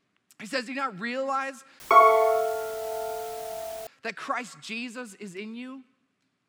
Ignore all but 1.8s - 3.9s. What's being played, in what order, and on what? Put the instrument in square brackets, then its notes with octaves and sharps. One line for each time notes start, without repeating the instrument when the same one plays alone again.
[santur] A4 E5 F5 [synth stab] C#6